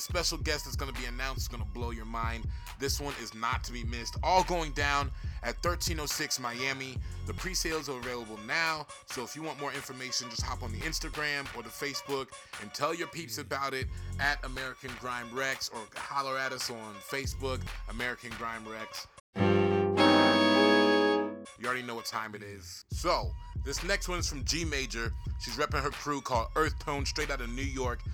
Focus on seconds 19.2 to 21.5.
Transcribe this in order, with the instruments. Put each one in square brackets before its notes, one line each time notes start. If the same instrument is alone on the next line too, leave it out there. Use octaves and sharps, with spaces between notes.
[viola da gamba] G2 F3 G4
[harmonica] D#3 C4 G#5 [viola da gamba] G#3 B3 E4 [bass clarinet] D#4 [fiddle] C#5
[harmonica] G#4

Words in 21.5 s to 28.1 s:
You already know what time it is. So, this next one is from G Major. She's repping her crew called Earth Tone tone straight out of New York.